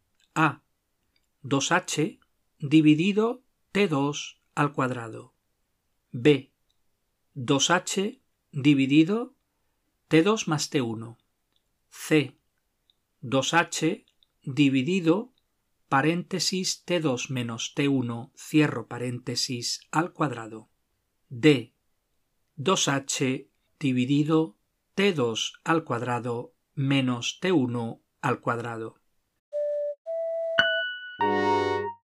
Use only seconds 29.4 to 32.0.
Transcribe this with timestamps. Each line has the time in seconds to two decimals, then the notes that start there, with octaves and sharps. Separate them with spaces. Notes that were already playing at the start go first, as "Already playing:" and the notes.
29.53 D5
30.07 E5
30.59 F#6
31.21 G2 F#4 G#4 A#5